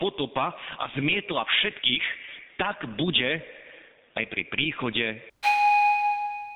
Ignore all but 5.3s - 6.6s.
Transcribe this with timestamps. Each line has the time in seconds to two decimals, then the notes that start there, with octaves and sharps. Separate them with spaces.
5.44 G#5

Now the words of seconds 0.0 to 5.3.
potopa a zmietla všetkých, tak bude aj pri príchode